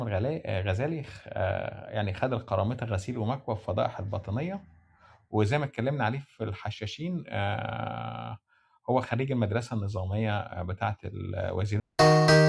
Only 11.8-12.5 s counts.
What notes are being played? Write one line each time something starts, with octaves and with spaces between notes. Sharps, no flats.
D#3 F#4
D#3 G4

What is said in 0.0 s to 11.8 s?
الغلا- غزالي آه، يعني خد القرامطة غسيل ومكوى في فضائح الباطنية وزي ما اتكلمنا عليه في الحشاشين هو خريج المدرسة النظامية بتاعة وزير